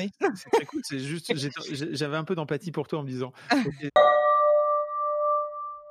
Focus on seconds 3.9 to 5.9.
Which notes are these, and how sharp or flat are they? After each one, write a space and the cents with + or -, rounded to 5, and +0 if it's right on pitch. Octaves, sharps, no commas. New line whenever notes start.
D5 +20 D6 +0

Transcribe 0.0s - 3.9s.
c'est cool. C'est juste, j'avais un peu d'empathie pour toi en me disant,